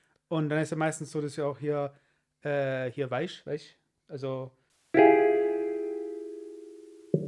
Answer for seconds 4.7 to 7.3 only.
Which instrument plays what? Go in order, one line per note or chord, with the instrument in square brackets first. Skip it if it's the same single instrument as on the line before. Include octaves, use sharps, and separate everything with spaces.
[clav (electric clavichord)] E4 F4 G4 G#4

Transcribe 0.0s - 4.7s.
Und dann ist ja meistens so, dass ja auch hier, äh, hier weich, weich. Also